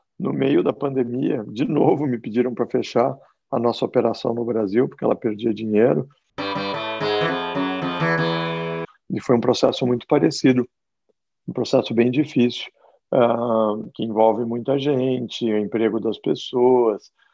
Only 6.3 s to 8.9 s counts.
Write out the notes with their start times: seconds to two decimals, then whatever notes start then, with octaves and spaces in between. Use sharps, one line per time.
6.38 G2 G3
6.55 G2 G3
6.74 A2 A3
7.00 G#2 G#3
7.21 E3
7.28 F2 F3
7.55 F#2 F#3
7.82 F2 F3
8.00 E2 E3
8.18 E2 E3